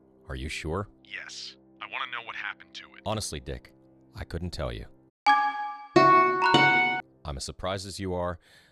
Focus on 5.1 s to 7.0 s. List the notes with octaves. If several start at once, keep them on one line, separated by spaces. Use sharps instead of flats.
G#5 D6 G#6
F#4 E5
A#5 B5 F#6
F#5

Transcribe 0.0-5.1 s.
Are you sure? Yes. I want to know what happened to it. Honestly, Dick, I couldn't tell you.